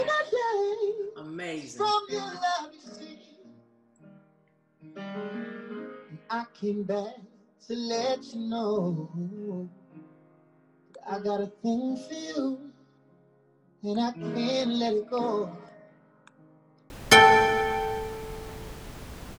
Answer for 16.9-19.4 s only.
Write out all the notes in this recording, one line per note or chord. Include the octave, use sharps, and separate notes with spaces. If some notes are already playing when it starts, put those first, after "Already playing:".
A4 G5